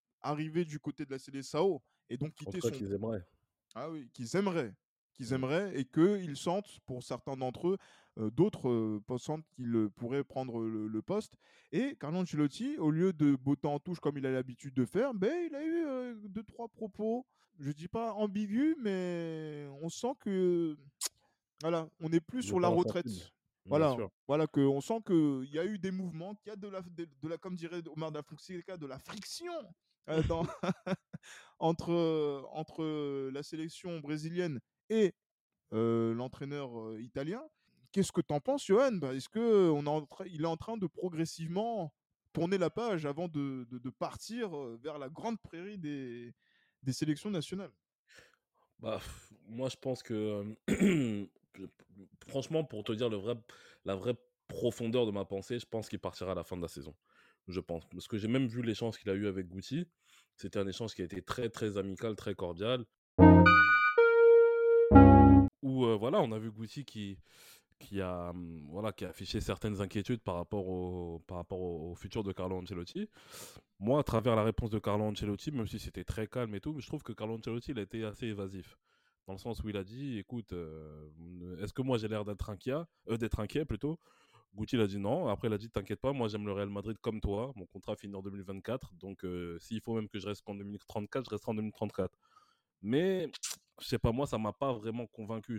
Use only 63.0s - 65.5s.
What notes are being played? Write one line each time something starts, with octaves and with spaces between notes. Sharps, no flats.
F#2 F3 D#4
D#6 F#6 D7
A#4
C#2 G2 C#4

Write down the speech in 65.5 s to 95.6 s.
Où, euh, voilà, on a vu Guti qui, qui, a, hum, voilà, qui a affiché certaines inquiétudes par rapport, au, par rapport au, futur de Carlo Ancelotti. Moi, à travers la réponse de Carlo Ancelotti, même si c'était très calme et tout, je trouve que Carlo Ancelotti, il a été assez évasif. Dans le sens où il a dit, écoute, euh, est-ce que moi j'ai l'air d'être inquiet, euh, d'être inquiet plutôt? Guti il a dit non. Après, il a dit T'inquiète pas, moi j'aime le Real Madrid comme toi. Mon contrat finit en 2024. Donc, euh, s'il faut même que je reste en 2034, je resterai en 2034. Mais, je sais pas, moi, ça m'a pas vraiment convaincu.